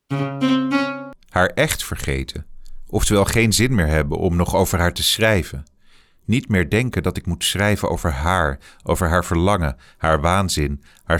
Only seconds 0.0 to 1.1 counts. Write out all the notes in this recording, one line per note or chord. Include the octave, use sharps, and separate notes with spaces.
C#3
C4
C#4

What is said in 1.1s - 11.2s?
haar echt vergeten, oftewel geen zin meer hebben om nog over haar te schrijven. Niet meer denken dat ik moet schrijven over haar, over haar verlangen, haar waanzin, haar